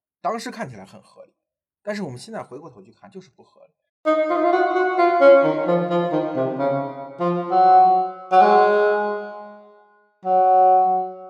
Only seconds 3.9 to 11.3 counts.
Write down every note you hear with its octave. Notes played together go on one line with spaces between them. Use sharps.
D#4
F4
D#4
F4
F#4
F#4
F4
C#4
D#3
F3
F3
D#3
C3
C#3
F3
F#3
F#3
G#3
F#3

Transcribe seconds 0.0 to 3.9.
当时看起来很合理，但是我们现在回过头去看，就是不合理。